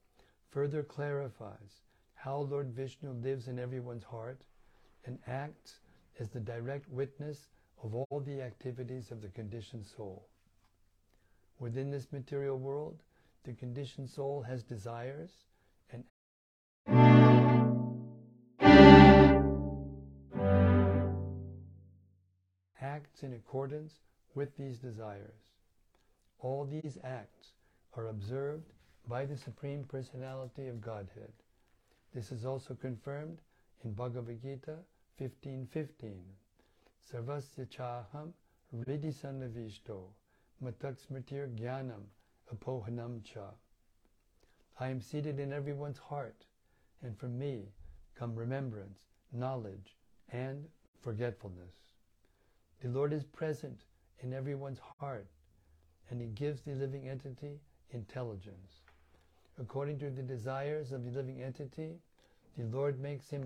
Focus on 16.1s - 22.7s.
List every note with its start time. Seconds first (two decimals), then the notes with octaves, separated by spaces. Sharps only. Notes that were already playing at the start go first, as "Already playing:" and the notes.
16.90 B2 A3 D4
18.62 C#2 C#3 G3 D4 G4
20.34 F#2 D3 G3 B3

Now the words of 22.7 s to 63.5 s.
acts in accordance with these desires. All these acts are observed by the Supreme Personality of Godhead. This is also confirmed in Bhagavad Gita 15.15. Sarvasya chaham ridisanavishto mataksmritir jnanam apohanam cha. I am seated in everyone's heart, and from me come remembrance, knowledge, and forgetfulness. The Lord is present in everyone's heart, and He gives the living entity intelligence. According to the desires of the living entity, the Lord makes him